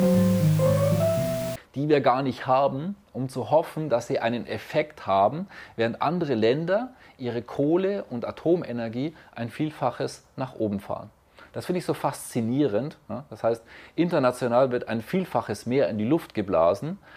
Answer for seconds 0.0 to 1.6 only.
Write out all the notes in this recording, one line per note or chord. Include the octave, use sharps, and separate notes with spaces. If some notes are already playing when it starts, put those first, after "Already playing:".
Already playing: F#3 C5
G#2
D#3
C5
G#2 C#5
C#5
D5
F3
E5
B2